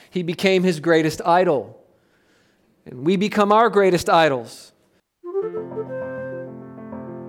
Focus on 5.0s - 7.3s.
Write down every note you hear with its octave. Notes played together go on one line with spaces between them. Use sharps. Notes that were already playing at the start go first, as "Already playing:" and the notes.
F4
G4
F3 A4
A4
C3
C3 A4
C3 C5
C3
C3
F3
A3
A3
A3
C3
F3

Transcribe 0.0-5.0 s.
He became his greatest idol. And we become our greatest idols.